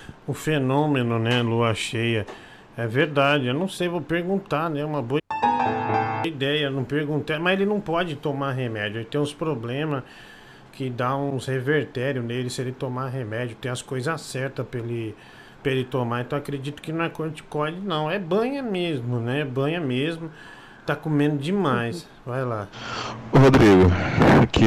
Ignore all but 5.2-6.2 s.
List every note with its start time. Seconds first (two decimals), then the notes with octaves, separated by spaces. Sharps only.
5.31 A5
5.42 B3 G#5 A#5
5.59 G5 A5
5.65 A2
5.89 A2
5.94 G5 A5